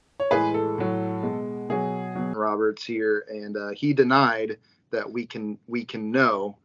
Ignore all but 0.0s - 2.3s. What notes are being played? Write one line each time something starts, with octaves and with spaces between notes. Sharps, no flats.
C#5
A2 E3 G#3 G#4 B4
A4
A2 F#3
B2 G#3
B2 F#3 G#4
B2 F#3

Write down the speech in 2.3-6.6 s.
Roberts here, and uh, he denied that we can we can know